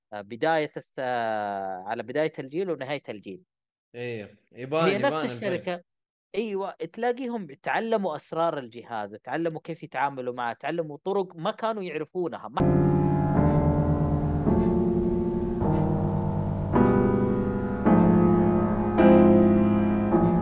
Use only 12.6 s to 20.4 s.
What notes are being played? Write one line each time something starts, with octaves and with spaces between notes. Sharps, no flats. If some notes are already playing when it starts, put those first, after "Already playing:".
Already playing: F#2 D3 G3 C4 F4
E1 D#2 D3
A#1 A#2 F#3 A3
G1 G2 D#3
C#2 B2 G3 B3
A#1 G#2 F3 A3
G#2 F3 G#3 C4 E4
A#1 A2 E3